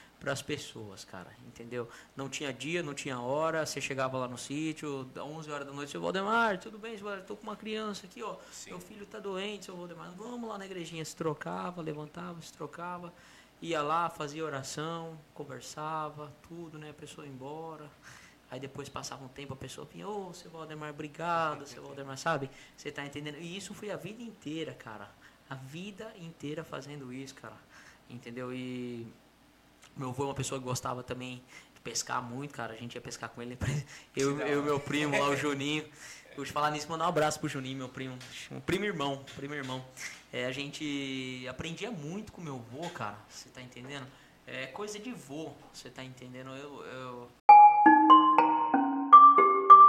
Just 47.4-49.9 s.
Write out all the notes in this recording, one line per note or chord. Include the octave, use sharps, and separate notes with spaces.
G#5
D#4
C6
A#5
C#4
D6
G4
D6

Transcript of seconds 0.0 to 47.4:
para as pessoas, cara, entendeu? Não tinha dia, não tinha hora, você chegava lá no sítio, 11 horas da noite, seu Valdemar, tudo bem, seu Valdemar? tô com uma criança aqui, ó, meu filho tá doente, seu Valdemar, vamos lá na igrejinha, se trocava, levantava, se trocava, ia lá, fazia oração, conversava, tudo, né, a pessoa ia embora, aí depois passava um tempo, a pessoa vinha, ô, seu Valdemar, obrigado, seu Valdemar, sabe? Você tá entendendo? E isso foi a vida inteira, cara, a vida inteira fazendo isso, cara, entendeu? E meu avô é uma pessoa que gostava também de pescar muito, cara. A gente ia pescar com ele. Eu eu e meu primo lá, o Juninho. Eu te falar nisso, mandar um abraço pro Juninho, meu primo. Um primo irmão, primo irmão. É, a gente aprendia muito com meu avô, cara. Você tá entendendo? É coisa de vô, você tá entendendo? Eu, eu